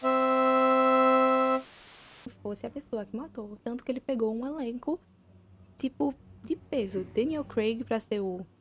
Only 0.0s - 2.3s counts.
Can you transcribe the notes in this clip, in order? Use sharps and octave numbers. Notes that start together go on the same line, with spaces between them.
C4 E5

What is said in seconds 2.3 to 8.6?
fosse a pessoa que matou. Tanto que ele pegou um elenco, tipo, de peso. Daniel Craig pra ser o